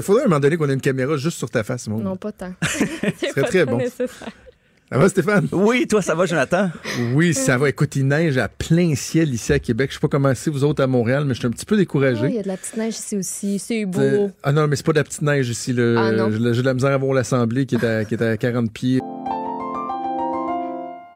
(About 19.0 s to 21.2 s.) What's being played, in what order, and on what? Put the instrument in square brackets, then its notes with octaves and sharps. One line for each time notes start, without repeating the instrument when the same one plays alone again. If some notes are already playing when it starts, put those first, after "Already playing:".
Already playing: [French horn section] D3 F3 A3 C4 [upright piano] G5
[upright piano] G5
A5
A#5
C6
D6
[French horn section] F3 C4 E4 [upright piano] G5
[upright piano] G5
A#5
C6
F5